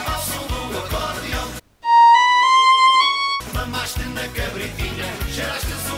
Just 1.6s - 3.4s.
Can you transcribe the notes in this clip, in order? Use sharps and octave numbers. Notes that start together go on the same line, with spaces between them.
A#5
B5
C6
C#6